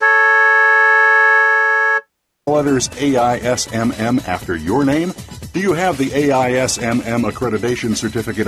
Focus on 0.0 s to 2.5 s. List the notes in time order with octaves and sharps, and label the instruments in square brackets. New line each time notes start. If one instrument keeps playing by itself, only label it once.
[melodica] A4 C#5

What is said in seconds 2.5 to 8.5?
letters AISMM after your name? Do you have the AISMM accreditation certificate